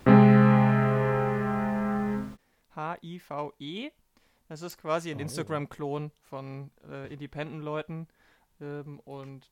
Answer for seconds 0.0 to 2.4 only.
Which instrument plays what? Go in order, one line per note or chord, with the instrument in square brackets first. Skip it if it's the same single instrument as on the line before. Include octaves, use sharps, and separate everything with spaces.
[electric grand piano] C3 G#3 C4